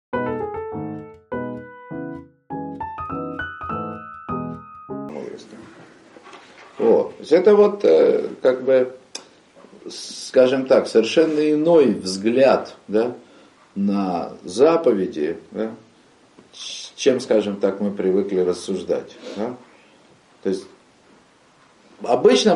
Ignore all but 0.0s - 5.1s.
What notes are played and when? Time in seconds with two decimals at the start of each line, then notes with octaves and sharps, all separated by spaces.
0.13 B2 G#3 D#4 B4
0.26 A4
0.40 G#4
0.54 A4
0.72 G#2 D#3 A3
1.32 B2 G#3 D#4 B4
1.91 C#3 E3 B3 E4
2.50 F#2 E3 G#3 G#5
2.80 A5
2.98 D#6
3.09 F#2 E3 B3 D#4 E6
3.39 F#6
3.61 D#6
3.69 G#2 E3 A3 E6
4.29 E2 B2 G#3 D#6
4.89 C#3 G#3